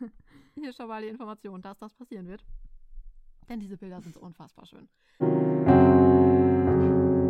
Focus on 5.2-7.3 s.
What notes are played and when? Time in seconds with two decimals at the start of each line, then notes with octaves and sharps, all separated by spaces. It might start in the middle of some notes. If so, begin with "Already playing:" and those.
Already playing: C3 D#3 F#3 C#4 F4
5.66 F#2 C#3 F#3 C4 F#4
6.67 F2 C#3 F#3